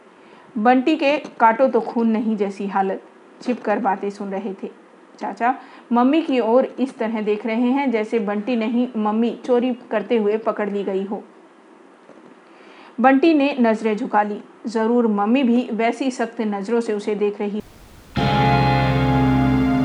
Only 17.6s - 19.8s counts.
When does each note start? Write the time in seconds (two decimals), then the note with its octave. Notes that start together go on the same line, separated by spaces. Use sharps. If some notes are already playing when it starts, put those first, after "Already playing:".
18.17 C2 D3 F3 G#3 C4 A4 F5 G#5